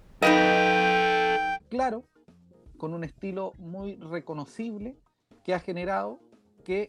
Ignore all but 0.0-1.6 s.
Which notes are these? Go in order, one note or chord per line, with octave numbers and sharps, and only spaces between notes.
D#4 A4 B4 D#5 F5 G5